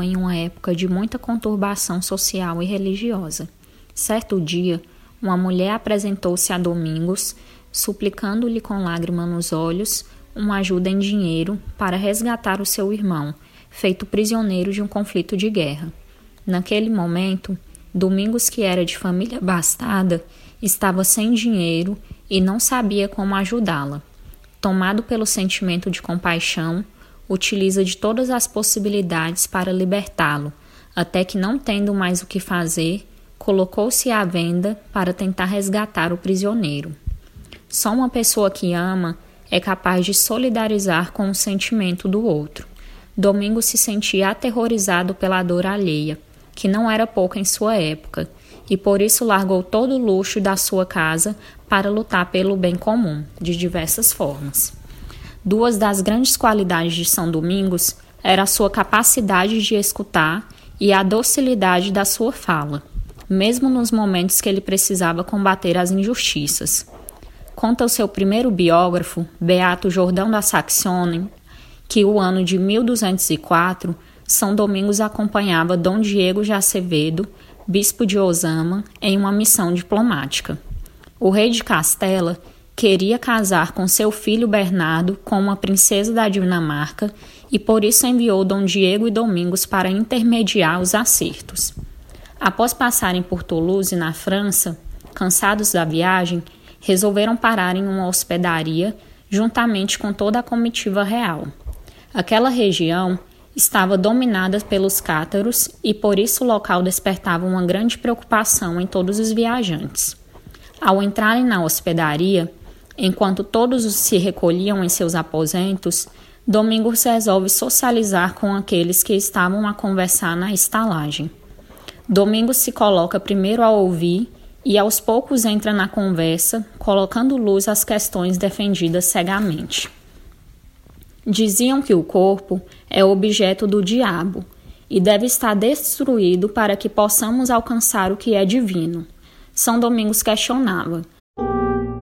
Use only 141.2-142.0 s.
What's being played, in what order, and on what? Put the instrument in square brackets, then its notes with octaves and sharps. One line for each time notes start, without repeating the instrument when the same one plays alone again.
[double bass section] A#1 [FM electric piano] A#3 B3 G#4 [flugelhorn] G4